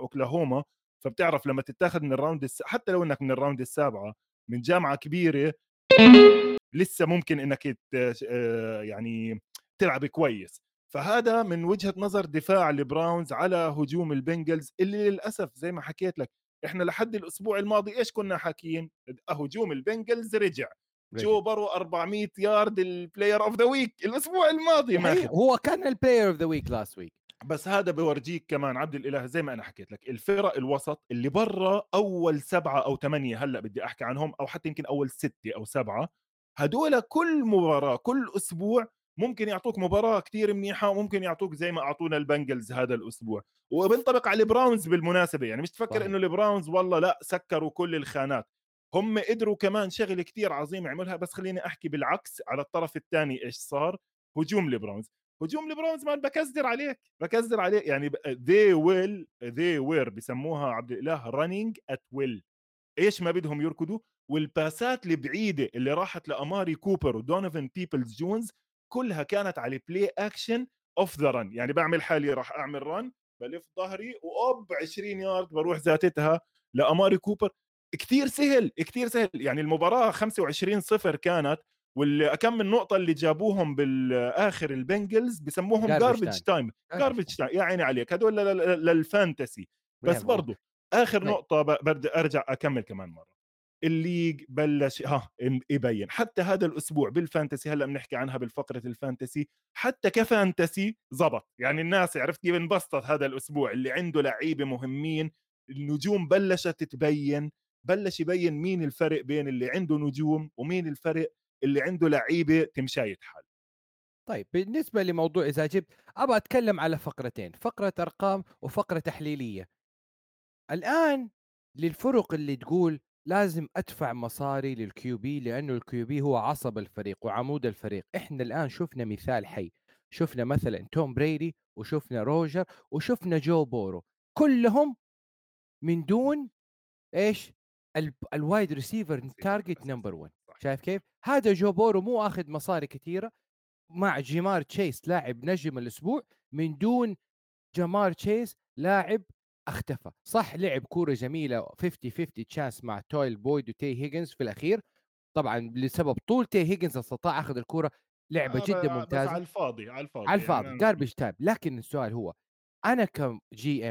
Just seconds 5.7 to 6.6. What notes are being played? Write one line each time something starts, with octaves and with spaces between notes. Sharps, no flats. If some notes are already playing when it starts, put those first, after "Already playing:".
C5
A3
B3
G#4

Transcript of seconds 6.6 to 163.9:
لسه ممكن إنك آه، يعني تلعب كويس. فهذا من وجهة نظر دفاع البراونز على هجوم البنجلز اللي للأسف زي ما حكيت لك إحنا لحد الأسبوع الماضي إيش كنا حاكيين؟ هجوم البنجلز رجع. جو برو 400 yard ال player of the week الأسبوع الماضي ما هو كان ال player of the week last week بس هذا بورجيك كمان عبد الإله زي ما أنا حكيت لك الفرق الوسط اللي برا أول سبعة أو ثمانية هلأ بدي أحكي عنهم أو حتى يمكن أول ستة أو سبعة هدول كل مباراة كل أسبوع ممكن يعطوك مباراة كثير منيحة وممكن يعطوك زي ما أعطونا البنجلز هذا الأسبوع. وبنطبق على البراونز بالمناسبة يعني مش تفكر إنه البراونز والله لا سكروا كل الخانات. هم قدروا كمان شغلة كثير عظيم يعملها بس خليني أحكي بالعكس على الطرف الثاني إيش صار؟ هجوم البراونز. هجوم البراونز ما بكذب عليك بكذب عليك يعني they will they were بسموها عبد الإله running at will. إيش ما بدهم يركضوا؟ والباسات البعيدة اللي راحت لأماري كوبر ودونيفن بيبلز جونز كلها كانت على play action off the run يعني بعمل حالي راح أعمل run بلف ظهري وأوب 20 يارد بروح ذاتتها لأماري كوبر. كثير سهل كثير سهل. يعني المباراة 25 صفر كانت والكم من نقطة اللي جابوهم بالآخر البنجلز بسموهم garbage time garbage time يا عيني عليك. هدول لل fantasy بس برضو آخر طيب. نقطة بدي أرجع أكمل كمان مرة. ال league بلش ها يبين. حتى هذا الأسبوع بال fantasy هلأ بنحكي عنها بالفقرة ال fantasy حتى ك fantasy زبط. يعني الناس عرفت كيف انبسطت هذا الأسبوع؟ اللي عنده لعيبة مهمين النجوم بلشت تبين. بلش يبين مين الفرق بين اللي عنده نجوم ومين الفرق اللي عنده لعيبة تمشاية حال طيب بالنسبة لموضوع إذا جبت أبغى أتكلم على فقرتين فقرة أرقام وفقرة تحليلية. الآن للفرق اللي تقول لازم أدفع مصاري لل QB لأنه ال QB هو عصب الفريق وعمود الفريق. إحنا الآن شفنا مثال حي. شفنا مثلا توم بريدي وشفنا روجر وشفنا جو بورو. كلهم من دون إيش؟ ال wide receiver target number 1 شايف كيف؟ هذا جو بورو مو آخذ مصاري كثيرة مع جيمار تشيس لاعب نجم الأسبوع من دون جمار تشيس لاعب أختفى. صح لعب كورة جميلة 50 50 chance مع تايلر بويد وتي هيجنز في الأخير. طبعا لسبب طول تي هيجنز استطاع أخذ الكورة. لعبة آه جدا ممتازة. على الفاضي على الفاضي. على الفاضي. يعني garbage time لكن السؤال هو أنا ك